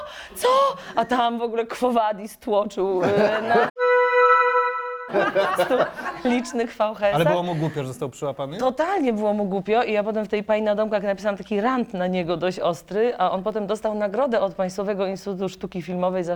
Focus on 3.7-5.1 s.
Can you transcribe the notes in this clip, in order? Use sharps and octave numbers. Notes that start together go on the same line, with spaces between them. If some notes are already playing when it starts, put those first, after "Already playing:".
B4 E6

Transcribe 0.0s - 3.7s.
Co? A tam w ogóle Kwowadis tłoczył e, na